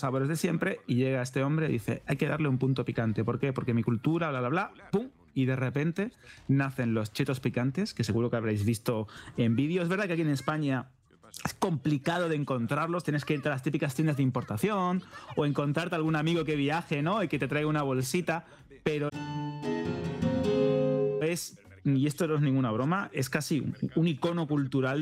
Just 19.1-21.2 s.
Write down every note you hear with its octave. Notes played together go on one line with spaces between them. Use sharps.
D3 D4 A5
B3 E4 G#4 D#5 A5
A#2 C#3 F3 A3 F4
C#3 E3 F#3
A#2 F#3 A#3 C4
D3 G#3 C4 G#4 C5 F#5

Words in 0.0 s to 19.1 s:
sabores de siempre y llega este hombre y dice, hay que darle un punto picante. ¿Por qué? Porque mi cultura, bla, bla, bla, ¡pum! Y de repente nacen los chetos picantes, que seguro que habréis visto en vídeos. Es verdad que aquí en España es complicado de encontrarlos, tienes que irte a las típicas tiendas de importación o encontrarte algún amigo que viaje, ¿no? Y que te traiga una bolsita, pero